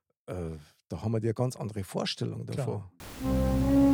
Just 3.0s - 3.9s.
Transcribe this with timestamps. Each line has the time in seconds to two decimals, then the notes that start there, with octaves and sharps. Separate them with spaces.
3.21 C2 A#2 C4
3.62 C#4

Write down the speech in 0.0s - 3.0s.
äh, da haben wir ja ganz andere Vorstellung Klar. davon.